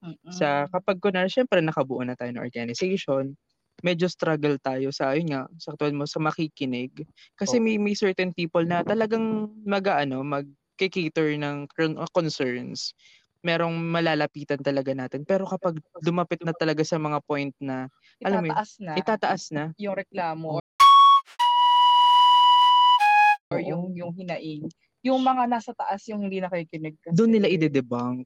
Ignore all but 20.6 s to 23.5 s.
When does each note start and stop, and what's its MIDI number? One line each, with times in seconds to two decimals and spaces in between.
20.80 21.16 85
21.39 22.99 83
23.00 23.32 80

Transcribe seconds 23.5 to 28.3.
or yung yung hinaing yung mga nasa taas yung hindi nakikinig kasi. Doon nila ide-debunk.